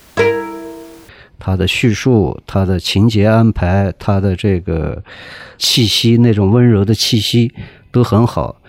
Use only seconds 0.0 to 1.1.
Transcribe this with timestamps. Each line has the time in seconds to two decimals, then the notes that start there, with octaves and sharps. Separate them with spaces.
0.17 E4 A#4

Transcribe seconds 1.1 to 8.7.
他的叙述、他的情节安排、他的这个气息，那种温柔的气息都很好。